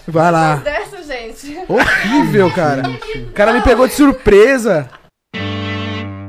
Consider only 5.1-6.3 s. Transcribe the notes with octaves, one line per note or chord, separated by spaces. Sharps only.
G2 A3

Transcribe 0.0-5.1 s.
Vai lá. Dessa, gente. Horrível, cara. O cara me pegou de surpresa.